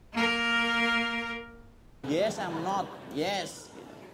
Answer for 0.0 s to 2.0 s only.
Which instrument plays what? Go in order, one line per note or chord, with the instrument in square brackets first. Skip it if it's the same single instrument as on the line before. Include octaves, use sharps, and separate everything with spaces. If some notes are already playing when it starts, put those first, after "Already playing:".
[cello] A#3 A#4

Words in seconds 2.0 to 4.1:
Yes, I'm not. Yes.